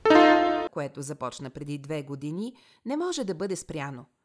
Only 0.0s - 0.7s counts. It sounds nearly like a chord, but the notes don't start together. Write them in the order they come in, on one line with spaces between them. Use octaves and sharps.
A4 D#4 F4